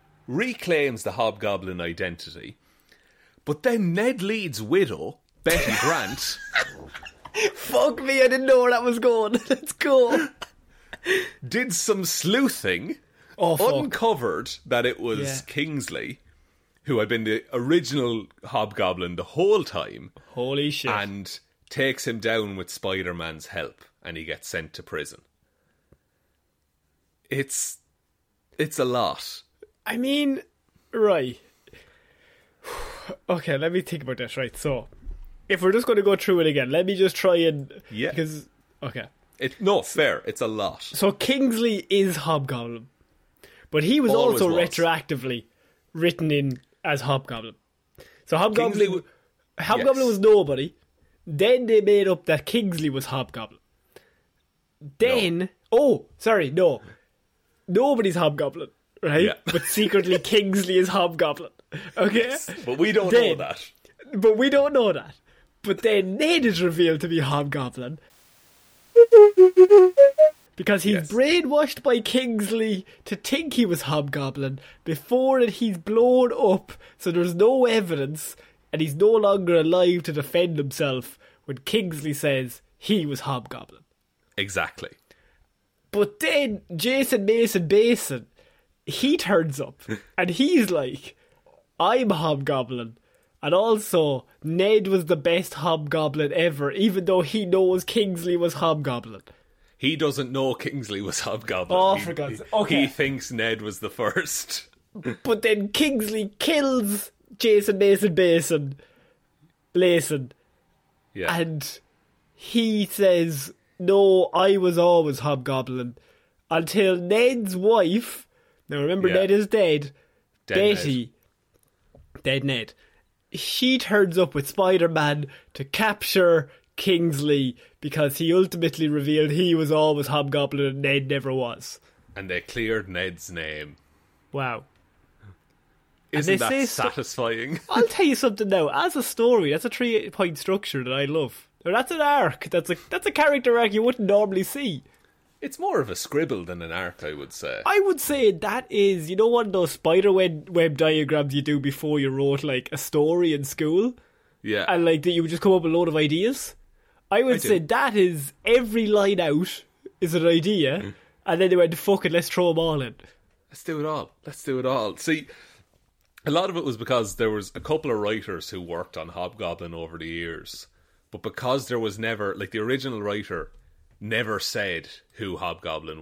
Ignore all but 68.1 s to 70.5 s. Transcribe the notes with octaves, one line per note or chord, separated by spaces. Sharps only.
A#4
A#4
G#4
F#4
F#4
G#4
F#4
C#5
D#5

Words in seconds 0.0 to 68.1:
reclaims the Hobgoblin identity, but then Ned Leeds' widow, Betty Brant, Fuck me, I didn't know where that was going. Let's go. did some sleuthing, Oh, uncovered that it was Yeah. Kingsley, who had been the original Hobgoblin the whole time, Holy shit. and takes him down with Spider Man's help. and he gets sent to prison. It's it's a lot. I mean, right. Okay, let me think about this. Right, so if we're just going to go through it again, let me just try and Yeah. because okay. It no fair. It's a lot. So Kingsley is Hobgoblin, but he was Always also was. retroactively written in as Hobgoblin. So Hobgoblin, Kingsley Hobgoblin yes. was nobody. Then they made up that Kingsley was Hobgoblin. Then, oh, sorry, no, nobody's Hobgoblin, right? Yeah. But secretly Kingsley is Hobgoblin. Okay, But we don't know that. but we don't know that. But then Ned is revealed to be Hobgoblin